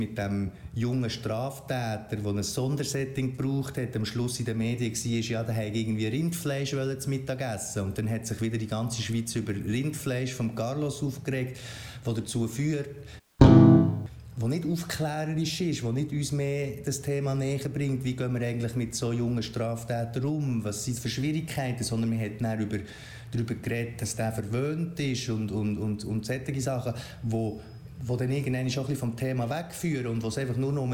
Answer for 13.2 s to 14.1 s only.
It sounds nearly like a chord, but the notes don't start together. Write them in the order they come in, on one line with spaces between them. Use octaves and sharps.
C3 G#2 E3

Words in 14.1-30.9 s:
wo nicht aufklärerisch ist, wo nicht uns mehr das Thema näher bringt, wie gehen wir eigentlich mit so jungen Straftätern um, was sind für Schwierigkeiten, sondern wir hat dann über, darüber geredet, dass der verwöhnt ist und, und, und, und solche Sachen, wo wo dann irgendwann schon ein vom Thema wegführen und wo es einfach nur noch um